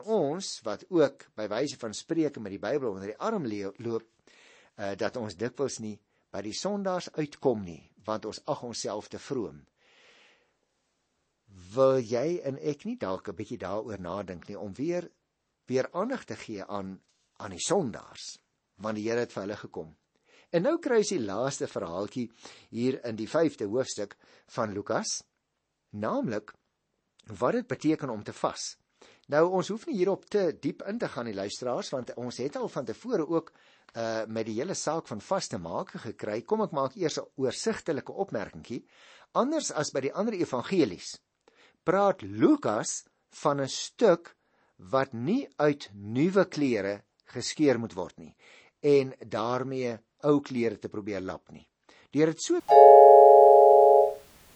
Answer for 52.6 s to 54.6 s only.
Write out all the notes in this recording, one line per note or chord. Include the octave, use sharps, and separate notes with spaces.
G#4 A4 C#5 D#5 F5 G#5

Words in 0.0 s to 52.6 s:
ons wat ook by wyse van spreuke met die Bybel onder die arm loop, uh, dat ons dikwels nie by die sondaars uitkom nie, want ons ag onsself te vroom. Wil jy en ek nie dalk 'n bietjie daaroor nadink nie om weer weer aandag te gee aan aan die sondaars, want die Here het vir hulle gekom En nou kry ons die laaste verhaaltjie hier in die 5de hoofstuk van Lukas, naamlik wat dit beteken om te vas. Nou ons hoef nie hierop te diep in te gaan die luisteraars want ons het al van tevore ook uh met die hele saak van vas te maak gekry. Kom ek maak eers 'n oorsigtelike opmerkingie. Anders as by die ander evangelies praat Lukas van 'n stuk wat nie uit nuwe klere geskeur moet word nie en daarmee ou klere te probeer lap nie. Deur dit so